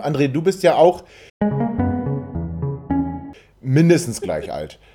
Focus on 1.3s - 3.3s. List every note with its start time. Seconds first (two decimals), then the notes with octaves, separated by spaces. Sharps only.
1.41 G#3
1.51 C#3
1.60 A#3
1.78 F#2 B3
2.06 C#3
2.35 E2
2.62 C#3
2.90 E2 C#4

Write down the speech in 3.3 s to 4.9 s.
mindestens gleich alt.